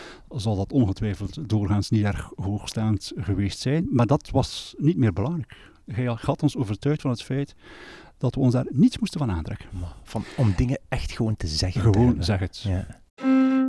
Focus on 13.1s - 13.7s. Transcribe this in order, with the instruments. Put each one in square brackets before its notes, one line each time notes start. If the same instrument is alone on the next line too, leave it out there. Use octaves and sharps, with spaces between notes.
[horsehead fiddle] C4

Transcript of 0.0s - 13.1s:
zal dat ongetwijfeld doorgaans niet erg hoogstaand geweest zijn. Maar dat was niet meer belangrijk. Hij had ons overtuigd van het feit dat we ons daar niets moesten van aantrekken. Van, om dingen echt gewoon te zeggen. Gewoon zeg het. Ja.